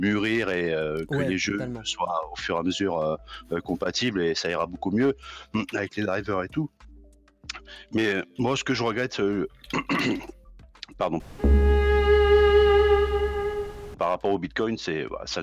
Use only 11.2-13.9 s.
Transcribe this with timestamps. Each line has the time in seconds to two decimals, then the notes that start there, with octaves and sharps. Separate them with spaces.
11.44 C#2 G#4